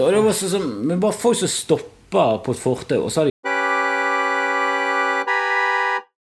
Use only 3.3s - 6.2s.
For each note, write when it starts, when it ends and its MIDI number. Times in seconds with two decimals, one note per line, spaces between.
3.45 5.22 61
3.45 5.22 67
3.45 5.22 71
3.45 5.22 86
3.45 5.22 90
5.27 5.97 67
5.27 5.97 71
5.27 5.97 80
5.27 5.97 82
5.27 5.97 83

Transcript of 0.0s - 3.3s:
Og det var sånn, men bare folk som stopper på et fortau, og så har